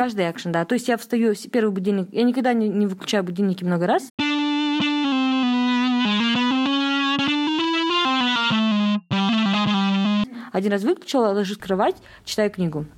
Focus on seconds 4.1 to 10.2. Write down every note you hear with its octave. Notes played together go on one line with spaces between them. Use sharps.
D4
D4
C#4
C4
B3
G#3
A#3
B3
C4
C#4
C#4
D4
D#4
E4
F4
C4
B3
A#3
A3
G#3
G3
A#3
A3
G3
G#3
G#3
G3
G#3